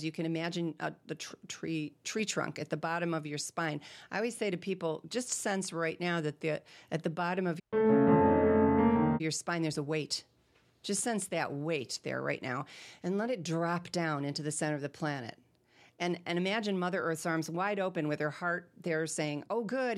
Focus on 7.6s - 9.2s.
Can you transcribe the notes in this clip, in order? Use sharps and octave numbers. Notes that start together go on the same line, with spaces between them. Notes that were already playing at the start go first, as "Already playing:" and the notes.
A3
C#3
F2
D#4
A3
C#3
A#3
D#3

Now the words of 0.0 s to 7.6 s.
You can imagine uh, the tr- tree tree trunk at the bottom of your spine. I always say to people, just sense right now that the at the bottom of